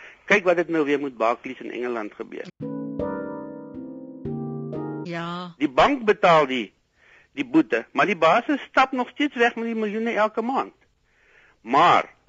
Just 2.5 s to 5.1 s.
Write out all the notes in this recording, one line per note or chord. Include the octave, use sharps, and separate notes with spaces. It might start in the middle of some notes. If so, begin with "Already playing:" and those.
D#3 A3 C#4 B4
G3 D#4 A#4 B4 D5 D#5
C4 E4
D3 A#3 E4 G4
D#4 F4 F#4 G#4 A#4 D#5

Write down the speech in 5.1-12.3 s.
Ja. Die bank betaal die die boete, maar die basis stap nog steeds weg met die miljoene elke maand. Maar